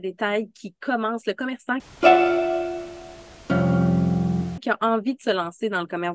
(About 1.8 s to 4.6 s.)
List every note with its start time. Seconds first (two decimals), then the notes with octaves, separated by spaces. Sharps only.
2.03 F4 D5 E5 F#5
3.50 C2 F2 C#4